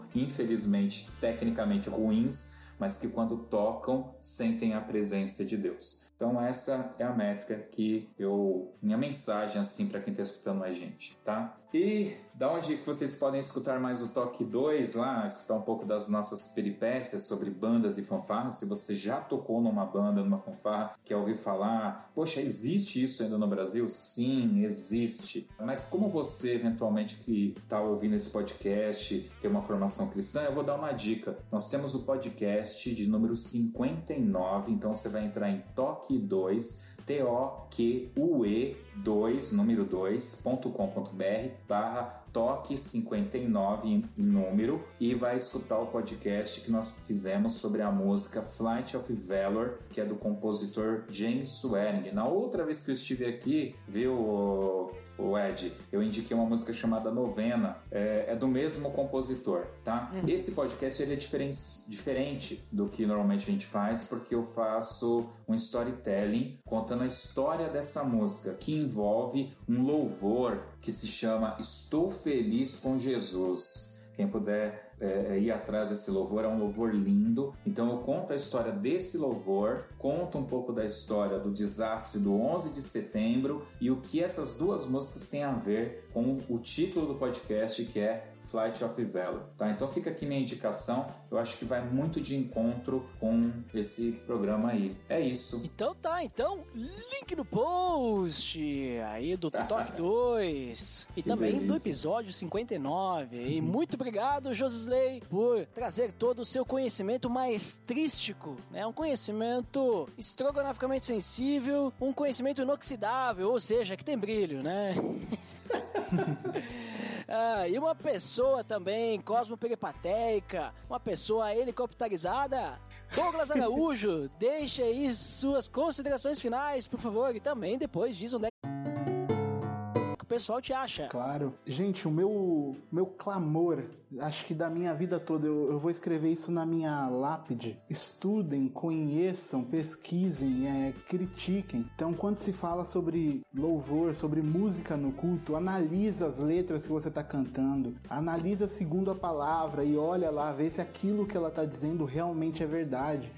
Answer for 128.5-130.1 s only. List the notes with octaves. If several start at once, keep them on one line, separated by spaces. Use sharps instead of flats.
C#3
D4
C#3
F#4
G#2 A4
G#2
D3 B4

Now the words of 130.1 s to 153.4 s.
que o pessoal te acha. Claro. Gente, o meu, meu clamor, acho que da minha vida toda, eu, eu vou escrever isso na minha lápide. Estudem, conheçam, pesquisem, é, critiquem. Então, quando se fala sobre louvor, sobre música no culto, analisa as letras que você está cantando, analisa segundo a palavra e olha lá, vê se aquilo que ela está dizendo realmente é verdade.